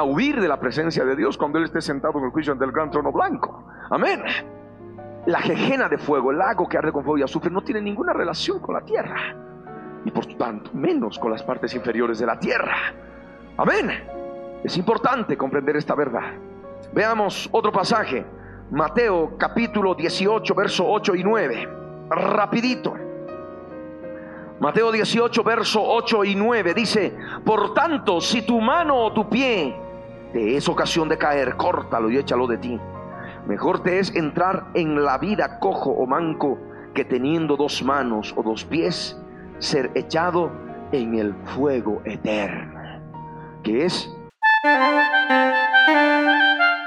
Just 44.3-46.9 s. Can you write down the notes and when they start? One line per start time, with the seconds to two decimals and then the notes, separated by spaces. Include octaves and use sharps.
44.43 A5
44.64 D4 A5
44.75 C4 C6
44.87 D4
44.96 A5
45.12 G5
45.29 C4 A5
45.50 A5
45.72 G5
45.87 D#4
45.94 D4 A5
46.25 G5
46.34 A5
46.40 G5
46.59 F5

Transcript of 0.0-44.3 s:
huir de la presencia de Dios cuando Él esté sentado en el juicio del gran trono blanco. Amén. La jejena de fuego, el lago que arde con fuego y azufre, no tiene ninguna relación con la tierra. Y por tanto, menos con las partes inferiores de la tierra. Amén. Es importante comprender esta verdad. Veamos otro pasaje. Mateo capítulo 18, verso 8 y 9. Rapidito. Mateo 18, verso 8 y 9 dice, por tanto, si tu mano o tu pie te es ocasión de caer, córtalo y échalo de ti. Mejor te es entrar en la vida cojo o manco que teniendo dos manos o dos pies, ser echado en el fuego eterno, que es